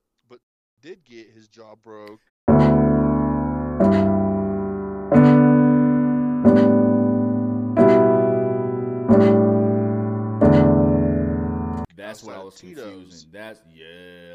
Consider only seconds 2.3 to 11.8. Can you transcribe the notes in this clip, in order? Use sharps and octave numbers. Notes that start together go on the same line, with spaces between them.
D2 D3 B3 E4
G2 G3 E4
D3 B3 D4
A2 G3 B3 D4
B2 G3 B3 E4
A2 G3 D4
E2 D3 A3 D4